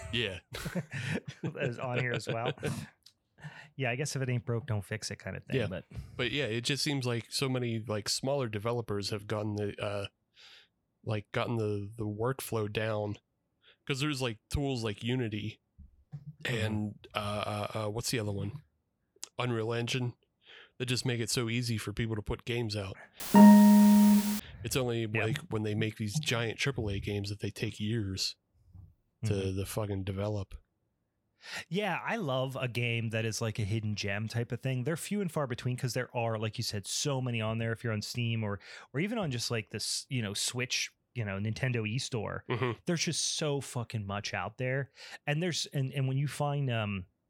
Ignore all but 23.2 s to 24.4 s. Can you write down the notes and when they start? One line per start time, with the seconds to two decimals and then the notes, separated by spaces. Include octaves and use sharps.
23.34 G#3 A#5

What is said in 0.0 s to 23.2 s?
yeah. is on here as well. Yeah, I guess if it ain't broke, don't fix it kind of thing. Yeah. But But yeah, it just seems like so many like smaller developers have gotten the uh like gotten the the workflow down because there's like tools like Unity and uh, uh, uh what's the other one? Unreal Engine that just make it so easy for people to put games out.